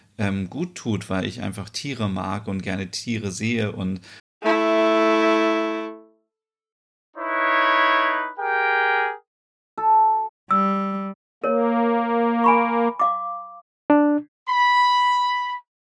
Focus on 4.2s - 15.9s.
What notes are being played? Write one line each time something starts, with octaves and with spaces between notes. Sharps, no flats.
A3 E4
D#4 E4 B4 C#5
G4 G#4 A#4 G5
A4
G3 E6
A#3 A#4 C#5
G#5 B5 C#6
F5 D6
D4
B5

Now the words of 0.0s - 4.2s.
ähm, gut tut, weil ich einfach Tiere mag und gerne Tiere sehe und